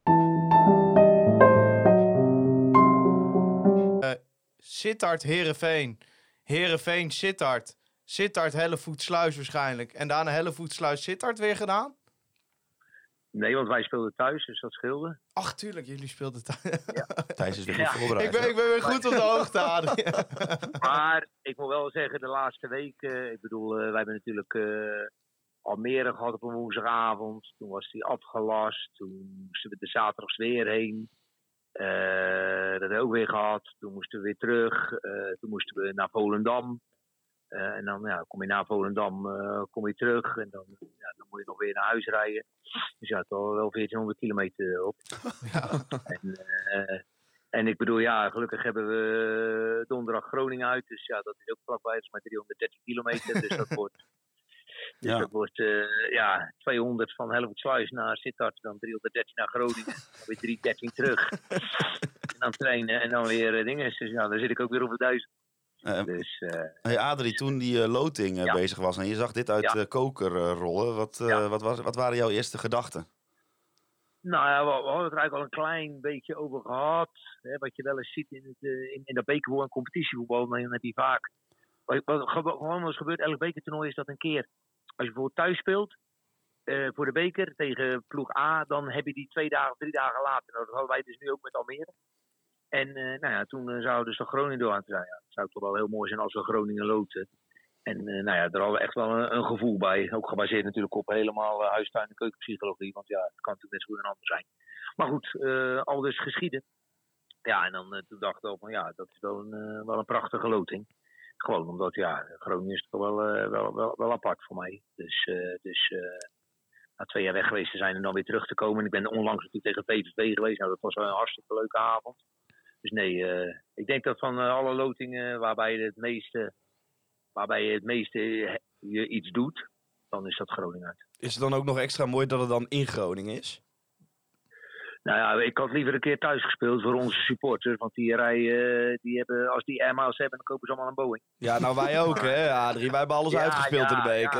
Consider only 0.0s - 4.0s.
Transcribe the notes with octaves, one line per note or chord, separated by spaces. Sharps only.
E3 A5
E3
A5
G3
G3 D#5
A2
C5
A2
F#3 D#5
C3
C3
F#3 C6
F#3
F#3
G3